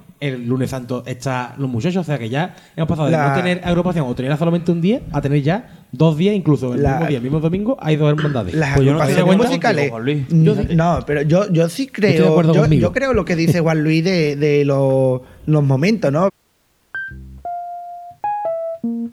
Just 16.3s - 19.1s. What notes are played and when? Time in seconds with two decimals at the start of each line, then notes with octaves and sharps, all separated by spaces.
16.95 G6
17.11 C2
17.45 F5
18.24 G#5
18.45 E5
18.84 A#3